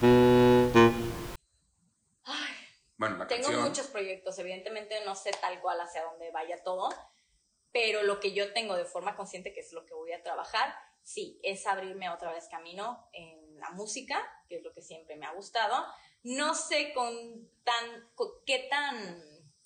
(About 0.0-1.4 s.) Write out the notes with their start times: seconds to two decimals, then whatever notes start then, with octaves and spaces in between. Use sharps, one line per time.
0.03 B2
0.75 A#2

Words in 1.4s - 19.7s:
Ay, Bueno, la Tengo canción. muchos proyectos, evidentemente no sé tal cual hacia dónde vaya todo, pero lo que yo tengo de forma consciente, que es lo que voy a trabajar, sí, es abrirme otra vez camino en la música, que es lo que siempre me ha gustado. No sé con tan, con qué tan